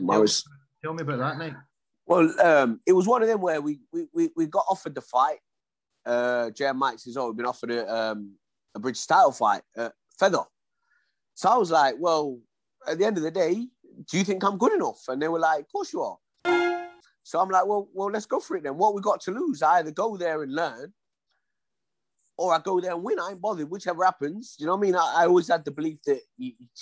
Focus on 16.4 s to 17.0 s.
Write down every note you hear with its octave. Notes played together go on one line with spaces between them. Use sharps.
F4 F5 G#5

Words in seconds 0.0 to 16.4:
Morris. Tell, tell me about that night. Well, um, it was one of them where we we, we, we got offered the fight. Uh, Jay and Mike says, "Oh, we've been offered a, um, a British title fight, uh, feather." So I was like, "Well, at the end of the day, do you think I'm good enough?" And they were like, "Of course you are."